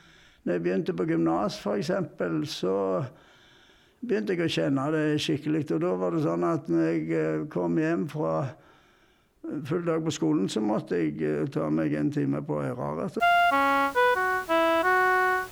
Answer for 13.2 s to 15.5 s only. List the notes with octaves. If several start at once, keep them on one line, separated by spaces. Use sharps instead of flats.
F5
C#4
B4
F#4
E4
F#4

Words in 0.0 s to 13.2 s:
når jeg begynte på gymnas f.eks., så begynte jeg å kjenne det skikkelig. Og da var det sånn at når jeg eh, kom hjem fra full dag på skolen, så måtte jeg eh, ta meg en time på Øyra, rett